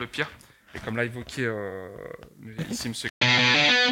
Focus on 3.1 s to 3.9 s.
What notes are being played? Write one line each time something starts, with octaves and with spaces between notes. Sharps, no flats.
B2
B2
D3
B3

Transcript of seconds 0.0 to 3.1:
le pire. Et comme l'a évoqué ici M.